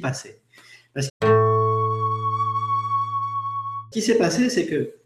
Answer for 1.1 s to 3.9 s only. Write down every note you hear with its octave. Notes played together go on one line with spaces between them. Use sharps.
A2 C#6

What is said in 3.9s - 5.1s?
qui s'est passé, c'est que